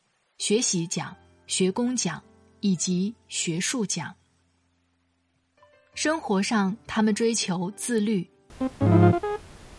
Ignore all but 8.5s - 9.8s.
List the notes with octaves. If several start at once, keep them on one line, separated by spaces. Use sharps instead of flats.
C4
G#2 C#4
F3
E4
F4
F4
G#4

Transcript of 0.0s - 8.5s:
学习奖、学工奖以及学术奖。生活上，他们追求自律。